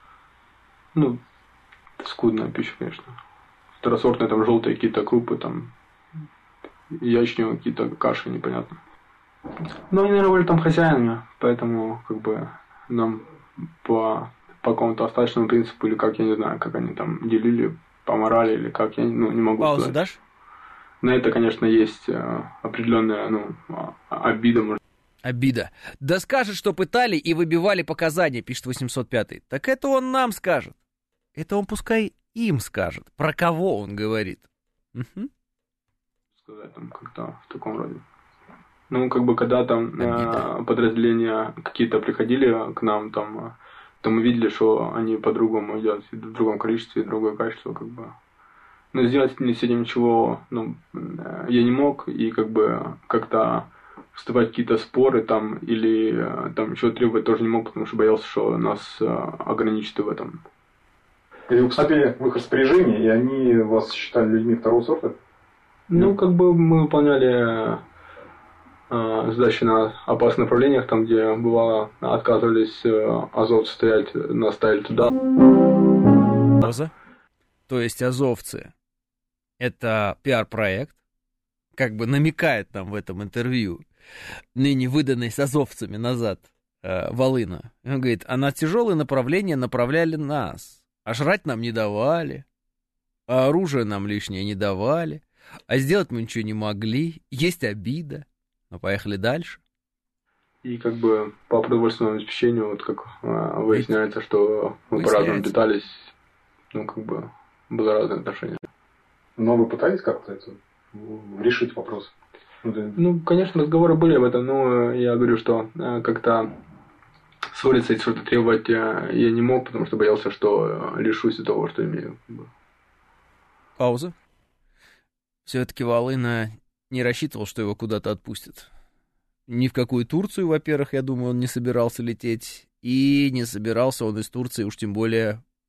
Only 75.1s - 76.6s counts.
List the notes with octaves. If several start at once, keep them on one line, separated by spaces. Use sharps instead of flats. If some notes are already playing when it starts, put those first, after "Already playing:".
Already playing: C4
E3 G3 C4
A#2 G#3 C#4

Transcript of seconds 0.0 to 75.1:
Ну, скудная пища, конечно. Второсортные там желтые какие-то крупы, там ячневые какие-то каши, непонятно. Но они, наверное, были там хозяинами, поэтому как бы нам по, по какому-то остаточному принципу, или как, я не знаю, как они там делили по морали, или как, я ну, не могу Паузу сказать. дашь? На это, конечно, есть э, определенная ну, а, обида, может Обида. Да скажет, что пытали и выбивали показания, пишет 805. Так это он нам скажет. Это он пускай им скажет. Про кого он говорит. Угу. Сказать там как-то в таком роде. Ну, как бы, когда там э, подразделения какие-то приходили к нам, там, э, то мы видели, что они по-другому идут, в другом количестве, другое качество, как бы. Но сделать не с этим ничего, ну, э, я не мог, и как бы как-то вступать в какие-то споры там или э, там еще требовать тоже не мог, потому что боялся, что нас ограничат в этом. Или вы поступили в их распоряжение, и они вас считали людьми второго сорта? Ну, как бы мы выполняли э, задачи на опасных направлениях, там, где бывало отказывались э, азовцы стоять, нас ставили туда.